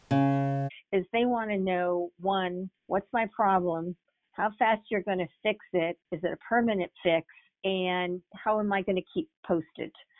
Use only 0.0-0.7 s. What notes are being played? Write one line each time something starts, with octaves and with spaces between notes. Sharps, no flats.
C#3